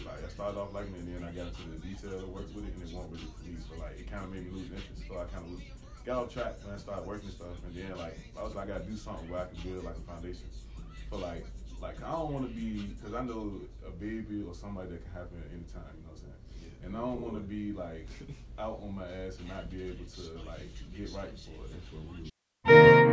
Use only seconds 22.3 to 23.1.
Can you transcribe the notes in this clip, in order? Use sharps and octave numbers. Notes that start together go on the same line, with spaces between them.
C3 D#3 A#3 A#4